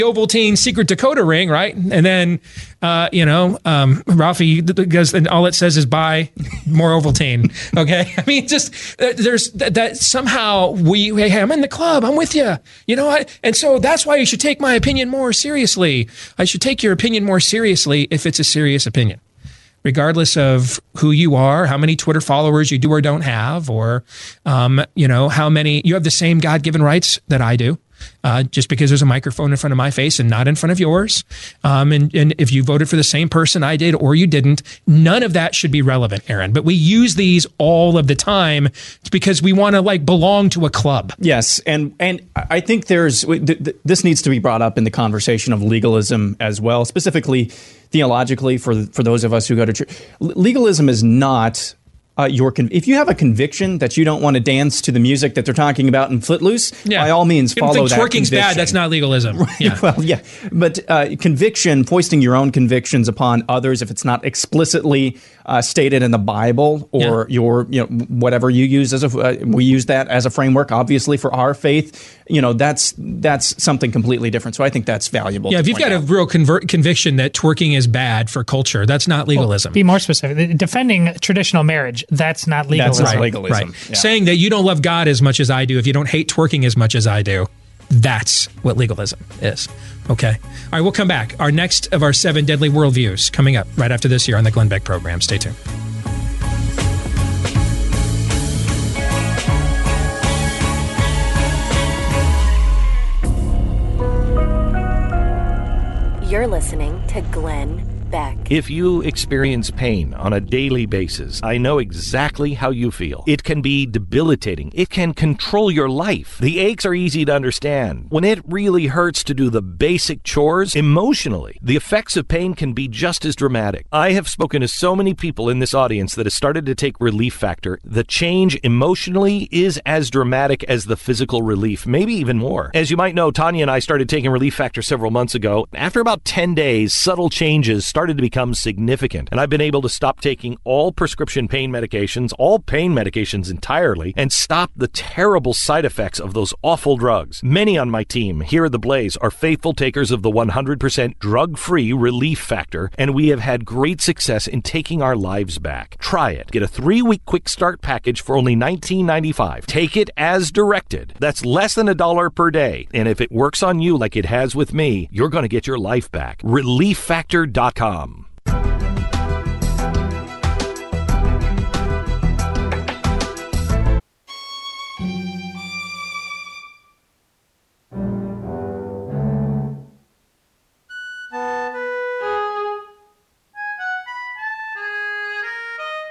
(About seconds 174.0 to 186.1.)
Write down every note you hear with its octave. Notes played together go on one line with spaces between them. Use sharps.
C#6
F#2 F3 F#3 G5
D6
A#1 F2 G3
E2 G2
C#2 A3
F#6
B3 A5
B4
G#4
G#5
F#5
B5
A5
G#4
A#4
D#5